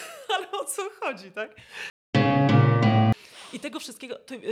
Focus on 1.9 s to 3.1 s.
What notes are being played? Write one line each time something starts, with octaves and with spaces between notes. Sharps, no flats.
C#3
A#2
A2